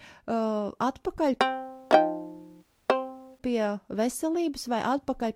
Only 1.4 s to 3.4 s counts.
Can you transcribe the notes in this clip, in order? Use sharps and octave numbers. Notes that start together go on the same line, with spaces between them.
C4
F3 D#4 G5
C4 C5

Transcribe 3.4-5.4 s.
pie veselības vai atpakaļ